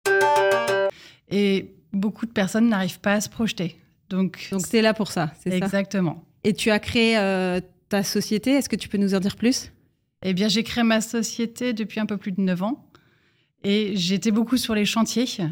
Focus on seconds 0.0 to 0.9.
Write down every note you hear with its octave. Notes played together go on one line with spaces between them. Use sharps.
G3
D4
G3
A#3
G3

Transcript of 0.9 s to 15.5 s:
Et beaucoup de personnes n'arrivent pas à se projeter. Donc, donc c'est là pour ça, c'est ça? Exactement. Et tu as créé euh, ta société. Est-ce que tu peux nous en dire plus? Eh bien, j'ai créé ma société depuis un peu plus de 9 ans. Et j'étais beaucoup sur les chantiers.